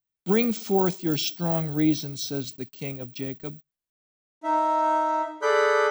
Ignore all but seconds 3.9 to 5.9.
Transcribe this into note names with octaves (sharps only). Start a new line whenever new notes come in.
D#4 E5
G#4 A4 D5 B5 F#6 G6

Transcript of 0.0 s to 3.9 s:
Bring forth your strong reasons, says the King of Jacob.